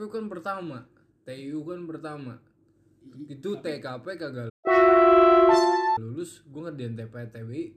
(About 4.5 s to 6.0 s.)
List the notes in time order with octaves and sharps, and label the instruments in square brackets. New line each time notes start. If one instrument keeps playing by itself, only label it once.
[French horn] F4 [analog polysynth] F#4 [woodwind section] E5
[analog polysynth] A5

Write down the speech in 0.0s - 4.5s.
kan pertama. TIU kan pertama. Itu TKP kagak